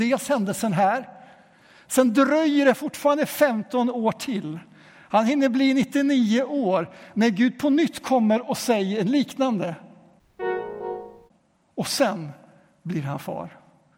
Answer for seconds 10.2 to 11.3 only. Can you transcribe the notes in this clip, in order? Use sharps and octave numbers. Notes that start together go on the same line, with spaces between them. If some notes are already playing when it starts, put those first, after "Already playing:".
A#2 F3 G#3 F#4 A#4
F#4 A#4